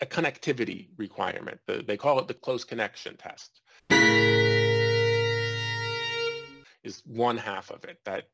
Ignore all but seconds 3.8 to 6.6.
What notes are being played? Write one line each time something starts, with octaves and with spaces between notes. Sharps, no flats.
A2 C#3 A#4 F#6 B6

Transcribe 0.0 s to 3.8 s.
a connectivity requirement. The, they call it the close connection test